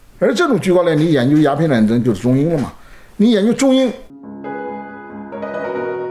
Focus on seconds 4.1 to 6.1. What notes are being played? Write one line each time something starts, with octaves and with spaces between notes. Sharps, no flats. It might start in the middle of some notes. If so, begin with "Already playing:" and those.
Already playing: C#3
C#2
C#3 G#4 B4
C#2
C#2
C#2
C#2 A#4 C#5
B4 D#5
E3 B4 D#5
F#4 A#4
B2 F#4 A#4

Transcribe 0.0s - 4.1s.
而这种居高临，你研究鸦片战争就是中英了嘛？你研究中英，